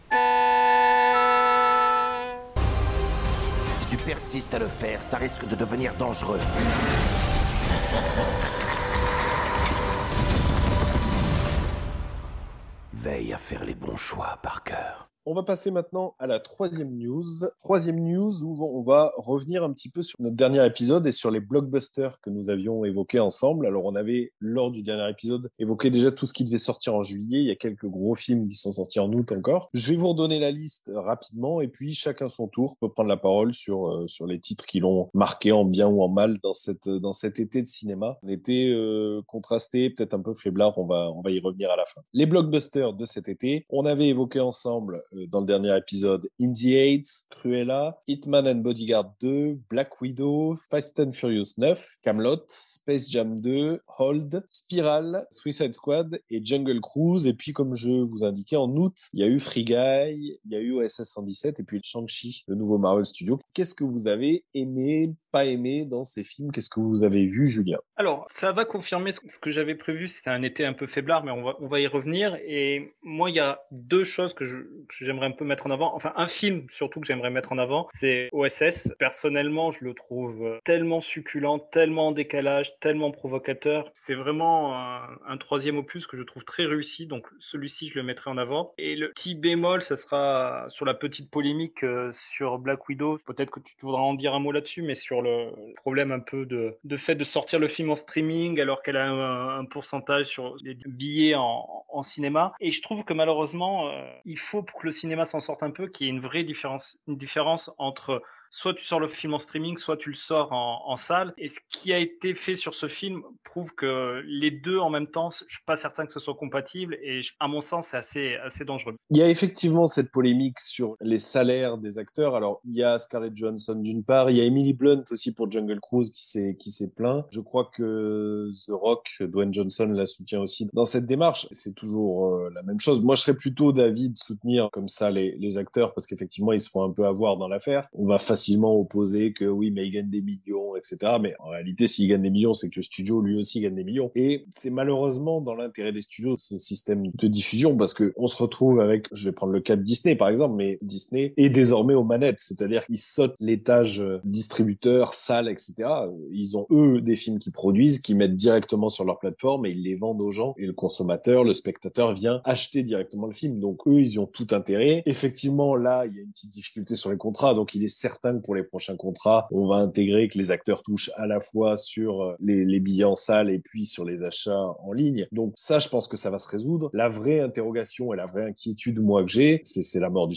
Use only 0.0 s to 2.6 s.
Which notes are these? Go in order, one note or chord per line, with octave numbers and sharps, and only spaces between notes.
B3 A5
A4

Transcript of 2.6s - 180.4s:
Si tu persistes à le faire, ça risque de devenir dangereux. Veille à faire les bons choix, Parker. On va passer maintenant à la troisième news. Troisième news où on va revenir un petit peu sur notre dernier épisode et sur les blockbusters que nous avions évoqués ensemble. Alors on avait, lors du dernier épisode, évoqué déjà tout ce qui devait sortir en juillet. Il y a quelques gros films qui sont sortis en août encore. Je vais vous redonner la liste rapidement et puis chacun son tour peut prendre la parole sur, euh, sur les titres qui l'ont marqué en bien ou en mal dans, cette, dans cet été de cinéma. Un été euh, contrasté, peut-être un peu faiblard, on va, on va y revenir à la fin. Les blockbusters de cet été, on avait évoqué ensemble euh, dans le dernier épisode In the Heights, Cruella, Hitman and Bodyguard 2, Black Widow, Fast and Furious 9, Camelot, Space Jam 2, Hold, Spiral, Suicide Squad et Jungle Cruise. Et puis, comme je vous indiquais, en août, il y a eu Free Guy, il y a eu OSS 117 et puis Shang-Chi, le nouveau Marvel Studio. Qu'est-ce que vous avez aimé, pas aimé dans ces films Qu'est-ce que vous avez vu, Julien? Alors, ça va confirmer ce que j'avais prévu. C'était un été un peu faiblard, mais on va, on va y revenir. Et moi, il y a deux choses que je- j'aimerais un peu mettre en avant. Enfin, un film surtout que j'aimerais mettre en avant, c'est OSS. Personnellement, je le trouve euh, tellement succulent, tellement en décalage, tellement provocateur. C'est vraiment un, un troisième opus que je trouve très réussi. Donc, celui-ci, je le mettrai en avant. Et le petit bémol, ça sera sur la petite polémique euh, sur Black Widow. Peut-être que tu voudras en dire un mot là-dessus, mais sur le problème un peu de, de fait de sortir le film en streaming alors qu'elle a un, pourcentage sur les billets en, en cinéma. Et je trouve que malheureusement, euh, il faut pour que le cinéma s'en sorte un peu qu'il y ait une vraie différence, une différence entre soit tu sors le film en streaming, soit tu le sors en, salle. Et ce qui a été fait sur ce film prouve que les deux en même temps, je suis pas certain que ce soit compatible. Et à mon sens, c'est assez, assez dangereux. Il y a effectivement cette polémique sur les salaires des acteurs. Alors, il y a Scarlett Johansson d'une part, il y a Emily Blunt aussi pour Jungle Cruise qui s'est qui s'est plaint. Je crois que The Rock, Dwayne Johnson la soutient aussi dans cette démarche. C'est toujours euh, la même chose. Moi, je serais plutôt d'avis de soutenir comme ça les, acteurs parce qu'effectivement, ils se font un peu avoir dans l'affaire. On va opposer que oui, mais ils gagnent des millions, etc. Mais en réalité, s'ils gagnent des millions, c'est que le studio lui aussi gagne des millions. Et c'est malheureusement dans l'intérêt des studios ce système de diffusion parce que on se retrouve avec, je vais prendre le cas de Disney par exemple, mais Disney est désormais aux manettes, c'est-à-dire qu'ils sautent l'étage euh, distributeur, salle, etc. Ils ont eux des films qu'ils produisent, qu'ils mettent directement sur leur plateforme et ils les vendent aux gens. Et le consommateur, le spectateur vient acheter directement le film. Donc eux, ils ont tout intérêt. Effectivement, là, il y a une petite difficulté sur les contrats, donc il est certain pour les prochains contrats, on va intégrer que les acteurs touchent à la fois sur euh, les, billets en salle et puis sur les achats en ligne. Donc ça, je pense que ça va se résoudre. La vraie interrogation et la vraie inquiétude, moi, que j'ai, c'est c'est la mort du